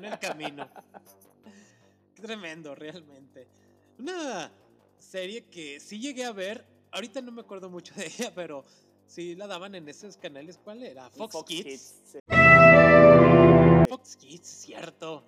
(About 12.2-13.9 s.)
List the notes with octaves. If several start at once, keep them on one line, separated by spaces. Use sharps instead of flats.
E2 C3 E3 E5
D5
F4